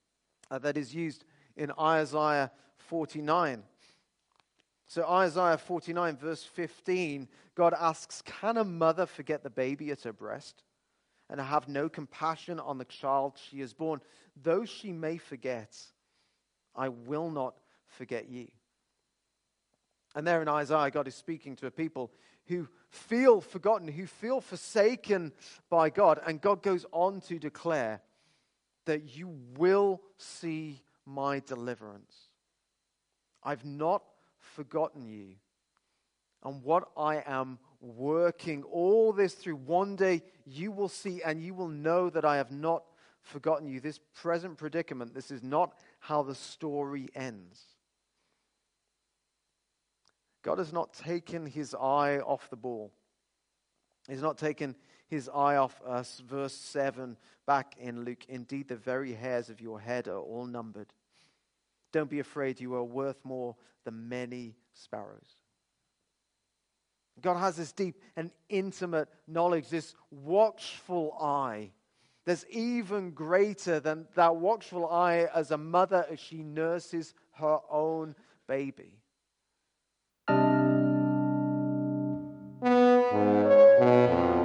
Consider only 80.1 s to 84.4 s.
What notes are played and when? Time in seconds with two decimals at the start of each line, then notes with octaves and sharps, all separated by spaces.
80.28 C3 G3 D4 D#5 A5 F6
82.63 B3
83.12 G#2
83.45 C#5
83.78 B2
84.08 F2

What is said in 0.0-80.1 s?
uh, that is used in Isaiah 49. So, Isaiah 49, verse 15, God asks, Can a mother forget the baby at her breast and have no compassion on the child she has born? Though she may forget, I will not forget ye. And there in Isaiah, God is speaking to a people who feel forgotten, who feel forsaken by God. And God goes on to declare that you will see my deliverance. I've not forgotten you. And what I am working all this through, one day you will see and you will know that I have not forgotten you. This present predicament, this is not how the story ends. God has not taken his eye off the ball. He's not taken his eye off us. Verse 7 back in Luke Indeed, the very hairs of your head are all numbered. Don't be afraid, you are worth more than many sparrows. God has this deep and intimate knowledge, this watchful eye that's even greater than that watchful eye as a mother as she nurses her own baby.